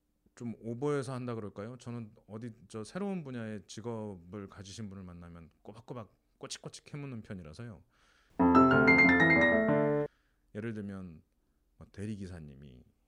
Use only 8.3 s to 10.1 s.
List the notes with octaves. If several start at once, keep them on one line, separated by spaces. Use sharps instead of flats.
F2
C3 E6
D2 F6
F2 C7
C7
F2 A6
E3 A#6
C7
E2
A#6
A3
D3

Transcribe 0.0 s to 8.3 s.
좀 오버해서 한다 그럴까요? 저는 어디 저 새로운 분야의 직업을 가지신 분을 만나면 꼬박꼬박 꼬치꼬치 캐묻는 편이라서요.